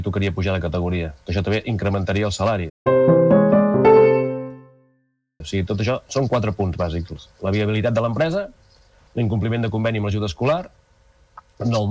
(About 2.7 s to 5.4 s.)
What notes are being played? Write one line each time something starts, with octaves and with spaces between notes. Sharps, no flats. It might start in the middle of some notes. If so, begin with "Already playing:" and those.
C3 C5
E3 C5
G#3 C#5
G#3 D5
C3
A4
C4